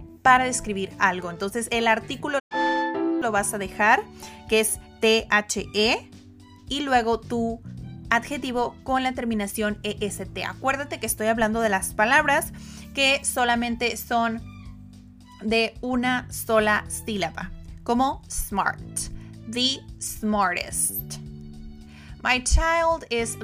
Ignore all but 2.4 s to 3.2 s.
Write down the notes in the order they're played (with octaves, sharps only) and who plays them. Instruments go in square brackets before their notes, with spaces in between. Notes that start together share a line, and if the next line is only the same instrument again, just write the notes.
[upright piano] C4 E4 [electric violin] A5
[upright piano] E4 G4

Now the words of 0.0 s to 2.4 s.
para describir algo. Entonces, el artículo